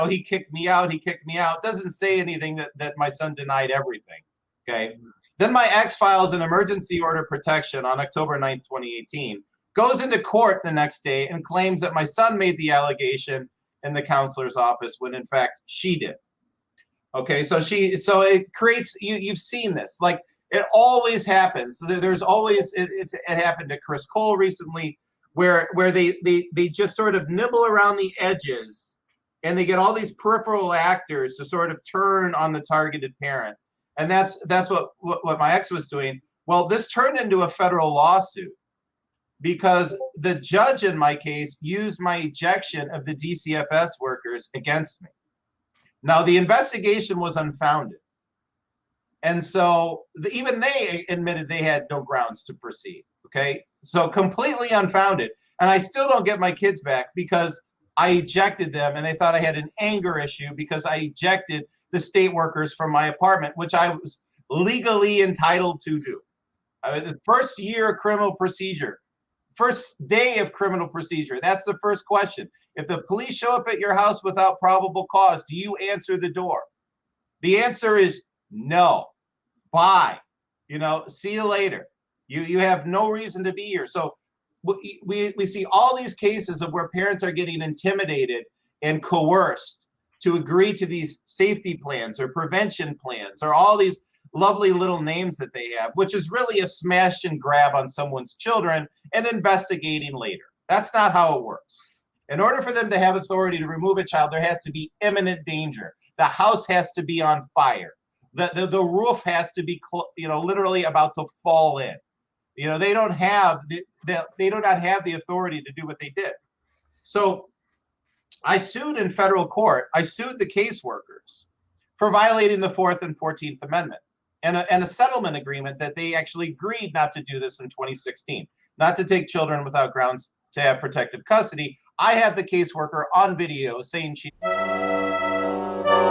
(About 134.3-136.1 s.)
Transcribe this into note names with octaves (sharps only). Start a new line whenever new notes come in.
G2 F#3 E5
G2 F#3
G2 F#3 D5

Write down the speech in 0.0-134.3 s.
he kicked me out, he kicked me out, doesn't say anything that, that my son denied everything. Okay. Then my ex files an emergency order protection on October 9th, 2018, goes into court the next day and claims that my son made the allegation in the counselor's office when in fact she did. Okay, so she so it creates you you've seen this like it always happens. There's always it, it happened to Chris Cole recently where where they they they just sort of nibble around the edges and they get all these peripheral actors to sort of turn on the targeted parent. And that's that's what, what what, my ex was doing. Well this turned into a federal lawsuit because the judge in my case used my ejection of the dcfs workers against me. Now the investigation was unfounded. And so even they admitted they had no grounds to proceed okay? So completely unfounded. And i still don't get my kids back because I ejected them and they thought I had an anger issue because I ejected the state workers from my apartment, which I was legally entitled to do. Uh, the first year of criminal procedure, first day of criminal procedure. That's the first question. If the police show up at your house without probable cause, do you answer the door? The answer is no. Bye. You know, see you later. You you have no reason to be here. So we, we see all these cases of where parents are getting intimidated and coerced to agree to these safety plans or prevention plans or all these lovely little names that they have, which is really a smash and grab on someone's children and investigating later. That's not how it works. In order for them to have authority to remove a child, there has to be imminent danger. The house has to be on fire. The, the, the roof has to be, you know, literally about to fall in. You know, they don't have they do not have the authority to do what they did. So I sued in federal court. I sued the caseworkers for violating the Fourth and Fourteenth Amendment and a, and a settlement agreement that they actually agreed not to do this in 2016, not to take children without grounds to have protective custody. I have the caseworker on video saying she